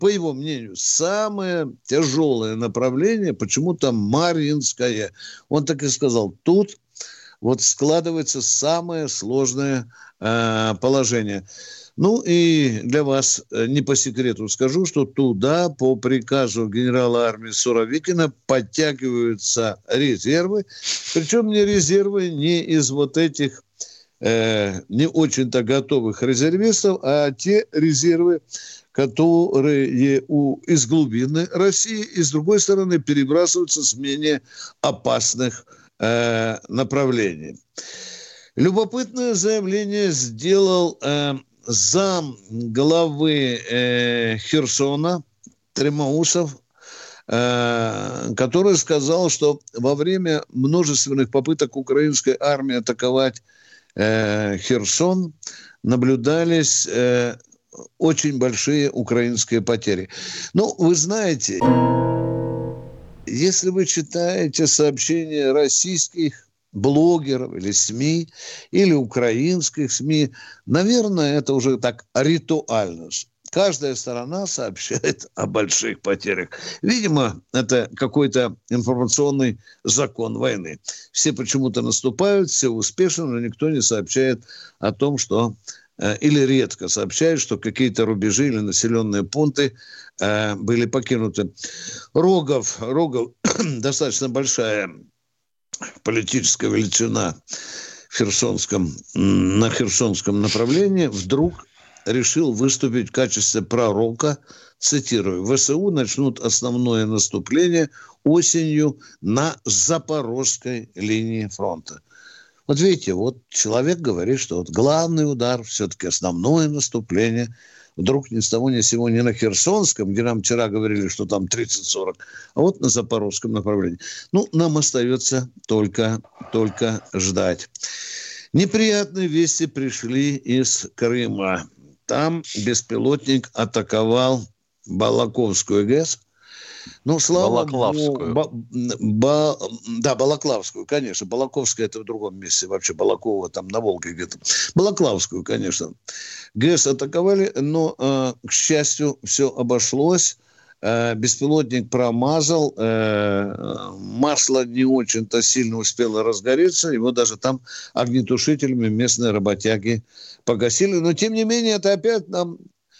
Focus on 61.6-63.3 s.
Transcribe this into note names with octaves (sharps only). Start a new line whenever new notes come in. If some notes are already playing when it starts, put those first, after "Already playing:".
B2 E3 F3 C4 A#4 A#5